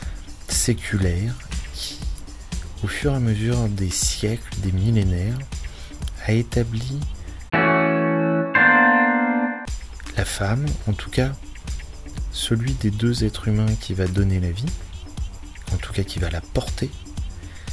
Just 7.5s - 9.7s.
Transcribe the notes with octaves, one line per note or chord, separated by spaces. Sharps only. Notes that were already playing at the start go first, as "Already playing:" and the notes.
E3 A3 C#4 F#4
A#3 B3 D4 C5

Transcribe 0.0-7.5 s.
séculaire qui, au fur et à mesure des siècles, des millénaires, a établi